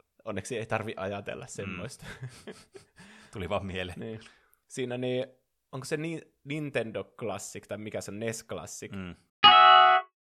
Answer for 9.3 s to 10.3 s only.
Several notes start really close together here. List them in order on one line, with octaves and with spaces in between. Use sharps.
G#4 F#4 E5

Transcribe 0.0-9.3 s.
onneksi ei tarvi ajatella semmoista. Tuli vaan mieleen. niin. Siinä niin, onko se ni- Nintendo Classic tai mikä se on NES Classic, Mm.